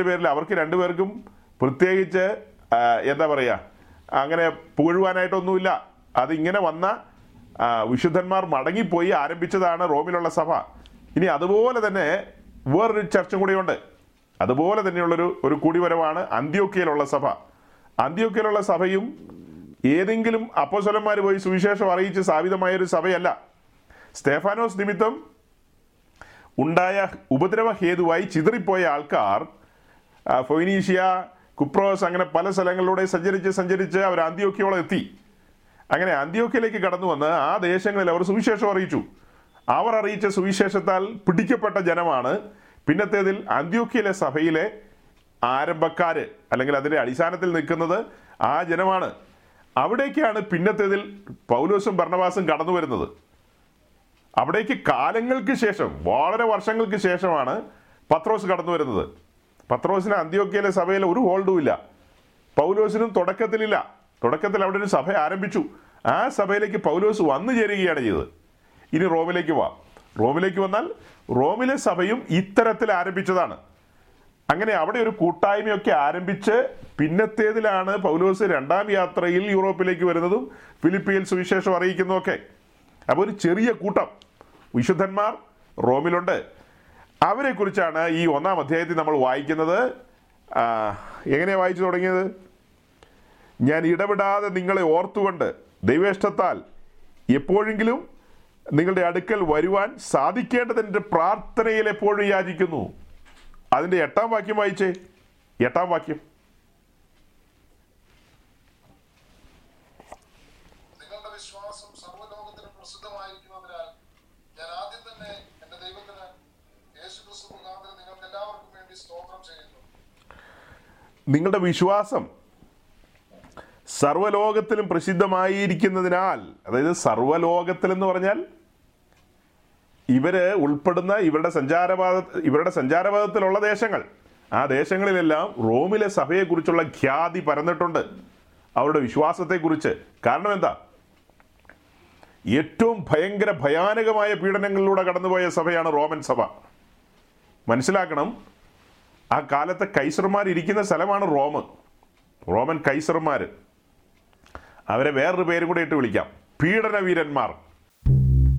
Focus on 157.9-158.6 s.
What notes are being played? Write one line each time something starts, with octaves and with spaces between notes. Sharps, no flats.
C2